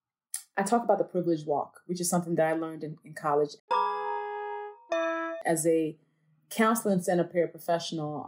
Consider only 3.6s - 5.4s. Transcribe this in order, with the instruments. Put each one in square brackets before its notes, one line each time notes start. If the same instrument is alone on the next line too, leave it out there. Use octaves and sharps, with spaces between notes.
[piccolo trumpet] G#4 [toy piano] B4 B5 D6 [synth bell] A#5
[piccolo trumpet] E4 [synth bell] E5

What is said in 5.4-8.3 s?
as a counseling center paraprofessional.